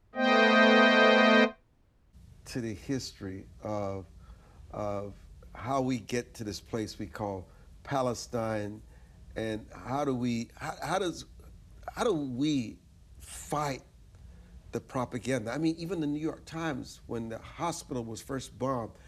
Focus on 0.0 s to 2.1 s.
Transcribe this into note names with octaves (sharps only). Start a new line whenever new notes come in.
A3 B3 C5 D#5 G5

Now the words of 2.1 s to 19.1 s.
to the history of, of how we get to this place we call Palestine, and how do we, how, how does, how do we fight the propaganda? I mean, even the New York Times, when the hospital was first bombed,